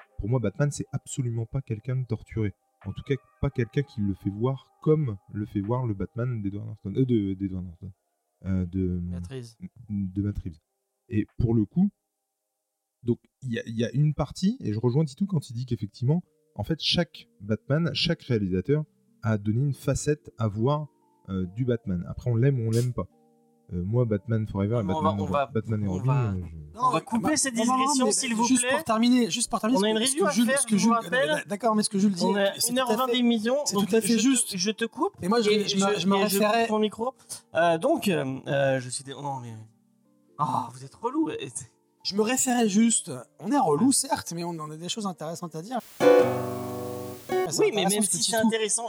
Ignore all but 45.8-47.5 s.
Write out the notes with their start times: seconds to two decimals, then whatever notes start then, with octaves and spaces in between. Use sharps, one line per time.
46.00 C#4 D4 F4 F#4 B4 C5
46.19 G2 B2
47.29 F#4 C#5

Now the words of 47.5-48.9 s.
et Oui, mais même ce si c'est intéressant.